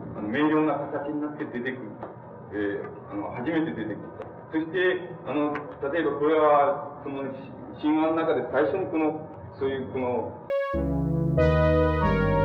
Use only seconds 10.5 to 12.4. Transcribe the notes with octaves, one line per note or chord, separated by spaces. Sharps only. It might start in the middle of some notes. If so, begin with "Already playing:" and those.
Already playing: C#5
C#2 C#3 E3
D#2 D#3 B4 D#5
G#1 G2 D#3 A#4 C#5